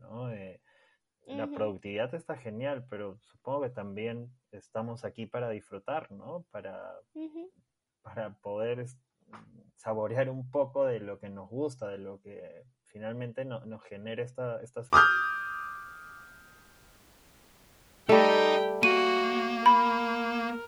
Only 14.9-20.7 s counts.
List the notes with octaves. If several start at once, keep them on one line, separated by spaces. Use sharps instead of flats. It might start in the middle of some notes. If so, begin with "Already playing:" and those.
D6 D#6 F6 G6
G3 A3 D#4 G4 D#5 G5
A#3 F#4 D#7
A#4 B5